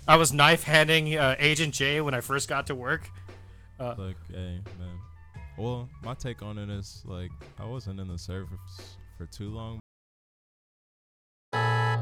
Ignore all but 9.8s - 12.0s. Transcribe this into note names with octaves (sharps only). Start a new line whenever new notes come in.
A#1 A4 G#5 B5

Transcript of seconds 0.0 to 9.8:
I was knife handing uh, Agent J when I first got to work. Like, hey, man. Well, my take on it is like I wasn't in the service for too long,